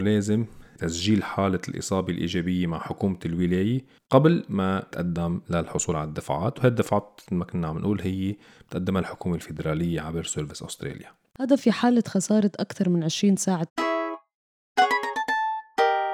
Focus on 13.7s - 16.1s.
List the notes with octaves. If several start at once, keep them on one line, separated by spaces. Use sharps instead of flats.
E4 G#4 C#5 E5
G#4 C#5 F#5
B5
A#5
A5
A5
G4 A#4 D#5